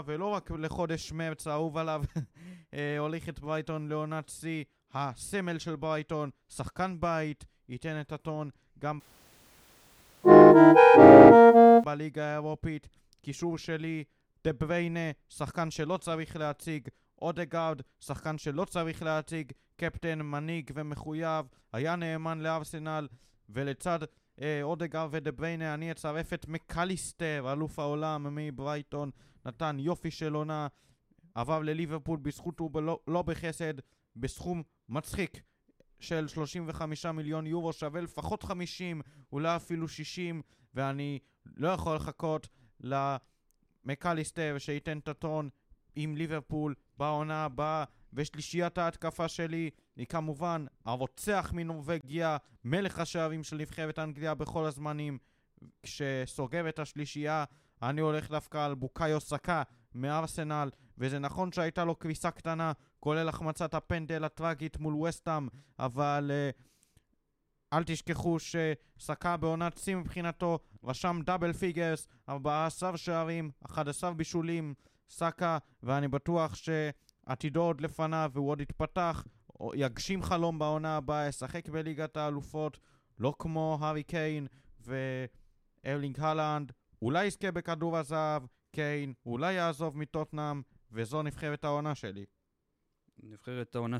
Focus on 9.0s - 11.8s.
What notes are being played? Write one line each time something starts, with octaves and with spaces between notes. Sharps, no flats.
D#3 G#3 F4 F#4
D#3 E4 A#4
A#4 B4 G5 G#5
A2 C#3 C#4 D#4 G4 A#4
A#3 A#4
A#3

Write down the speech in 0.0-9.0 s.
ולא רק לחודש מרץ האהוב עליו, אה, הוליך את ברייטון לעונת שיא, הסמל של ברייטון, שחקן בית, ייתן את הטון גם